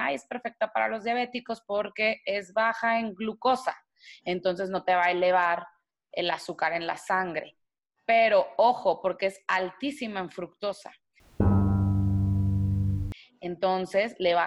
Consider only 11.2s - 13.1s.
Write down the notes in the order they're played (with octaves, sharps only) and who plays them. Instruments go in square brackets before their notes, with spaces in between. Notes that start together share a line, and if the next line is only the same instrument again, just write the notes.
[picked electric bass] D1 G2